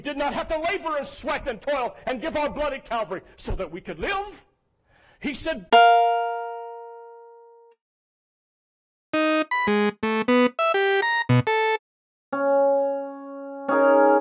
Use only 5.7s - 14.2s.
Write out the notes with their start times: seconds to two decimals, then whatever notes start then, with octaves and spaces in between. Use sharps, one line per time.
5.73 A#4 F5
9.14 D#4
9.51 B5
9.67 G#3
10.03 A3
10.28 B3
10.59 E5
10.74 G4
11.02 A#5
11.29 B2
11.47 A4
12.32 C#4
13.68 C#4 D#4 G#4 A#4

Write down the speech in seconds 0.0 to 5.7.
did not have to labor and sweat and toil and give our blood at Calvary so that we could live. He said,